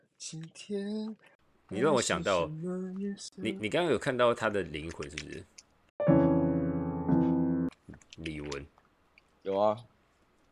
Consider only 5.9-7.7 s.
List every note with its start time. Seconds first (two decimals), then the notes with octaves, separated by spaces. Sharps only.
6.00 D5
6.07 F2 C#3 E3 C#5
7.08 F2 E3